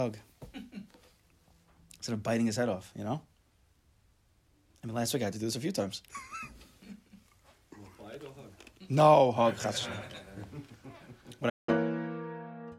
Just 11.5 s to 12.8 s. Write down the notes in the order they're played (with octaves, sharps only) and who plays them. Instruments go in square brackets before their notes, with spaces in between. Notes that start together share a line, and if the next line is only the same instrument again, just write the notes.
[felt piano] E3 A#3 C#5 F#6